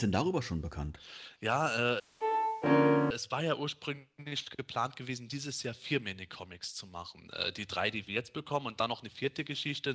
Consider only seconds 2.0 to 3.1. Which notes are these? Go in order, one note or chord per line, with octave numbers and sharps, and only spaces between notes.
A4
D3 F3 A#3 C#4 A#4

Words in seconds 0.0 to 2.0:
denn darüber schon bekannt? Ja, äh,